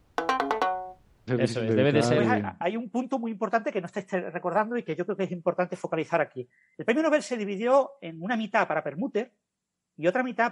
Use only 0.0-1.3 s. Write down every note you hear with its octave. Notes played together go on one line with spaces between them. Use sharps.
E3
C4
C#3
A3
F#3